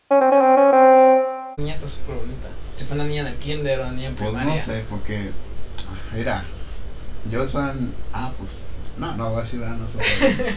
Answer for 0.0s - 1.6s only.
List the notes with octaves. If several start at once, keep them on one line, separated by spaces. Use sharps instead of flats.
C#4
C4
C#4
C4
C#4
C4